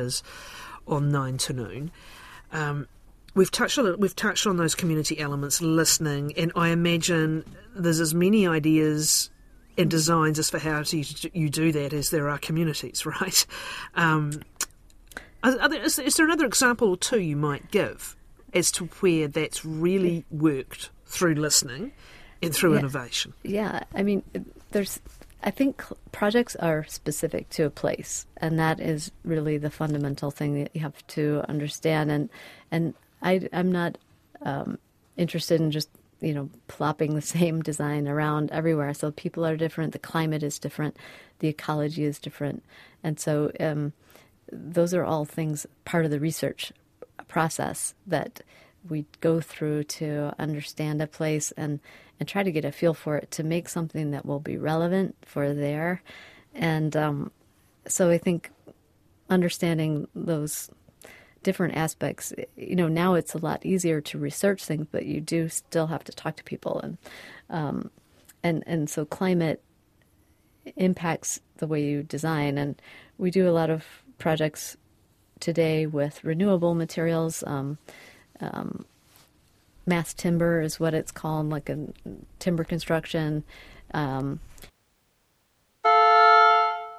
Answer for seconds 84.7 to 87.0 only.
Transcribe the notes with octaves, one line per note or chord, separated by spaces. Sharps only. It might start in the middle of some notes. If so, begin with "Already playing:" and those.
A4 F5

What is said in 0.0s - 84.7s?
is on nine to noon. Um, we've touched on it. We've touched on those community elements, listening, and I imagine there's as many ideas and designs as for how to, you do that as there are communities, right? Um, there, is, is there another example or two you might give as to where that's really worked through listening and through yeah. innovation? Yeah, I mean, there's. I think projects are specific to a place, and that is really the fundamental thing that you have to understand. And and I, I'm not um, interested in just you know plopping the same design around everywhere. So people are different, the climate is different, the ecology is different, and so um, those are all things part of the research process that we go through to understand a place and and try to get a feel for it to make something that will be relevant for there. And um, so I think understanding those different aspects, you know, now it's a lot easier to research things, but you do still have to talk to people, and um, and and so climate impacts the way you design, and we do a lot of projects today with renewable materials. Um, um, mass timber is what it's called, like a timber construction. Um,